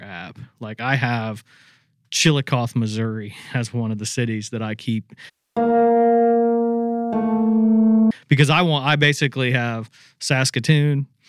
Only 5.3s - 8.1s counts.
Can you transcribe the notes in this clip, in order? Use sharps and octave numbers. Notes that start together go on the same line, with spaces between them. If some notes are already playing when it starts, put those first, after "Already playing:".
A#3
A3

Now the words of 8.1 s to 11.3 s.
because I want. I basically have Saskatoon,